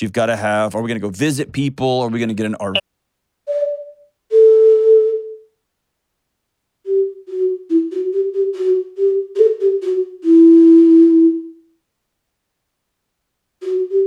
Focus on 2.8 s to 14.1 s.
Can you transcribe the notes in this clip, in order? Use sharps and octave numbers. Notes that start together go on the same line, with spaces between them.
D5
A4
G4
F#4
E4
F#4
G4
G4
F#4
G4
G4
A4
G4
F#4
E4
F#4
G4